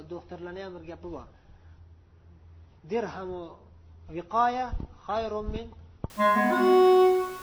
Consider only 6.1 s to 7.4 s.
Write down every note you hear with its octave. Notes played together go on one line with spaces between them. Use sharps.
G#3
B3
F#4